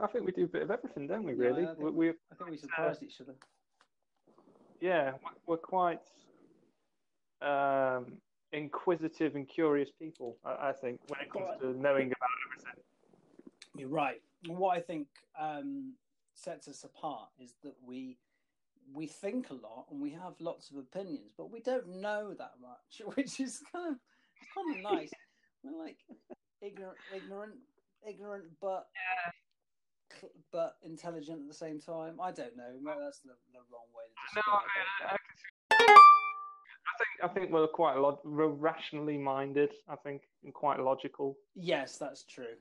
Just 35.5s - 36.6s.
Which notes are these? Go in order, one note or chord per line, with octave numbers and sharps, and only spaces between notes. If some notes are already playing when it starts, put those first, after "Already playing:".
A5
A#4
G#4
D6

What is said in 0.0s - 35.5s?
I think we do a bit of everything, don't we? Yeah, Really? I think- we, we, I think we surprised each other. yeah, we're quite um, inquisitive and curious people. I, I think when it comes to knowing about everything. You're right. What I think um, sets us apart is that we we think a lot and we have lots of opinions, but we don't know that much, which is kind of kind of nice. We're like ignorant, ignorant, ignorant, but but intelligent at the same time. I don't know. Maybe that's the, the wrong way to No, describe I, it. I, I